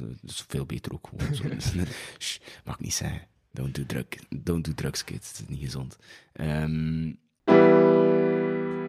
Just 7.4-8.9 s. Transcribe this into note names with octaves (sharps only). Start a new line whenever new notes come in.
E3 G3 B3 E4 G4